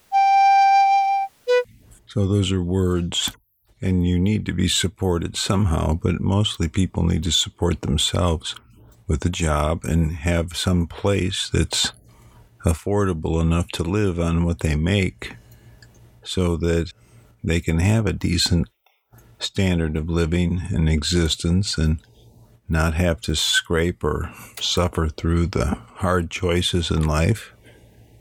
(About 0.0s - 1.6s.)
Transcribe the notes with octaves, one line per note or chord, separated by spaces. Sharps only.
G5
B4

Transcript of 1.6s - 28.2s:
So those are words and you need to be supported somehow, but mostly people need to support themselves with a job and have some place that's affordable enough to live on what they make so that they can have a decent standard of living and existence and not have to scrape or suffer through the hard choices in life.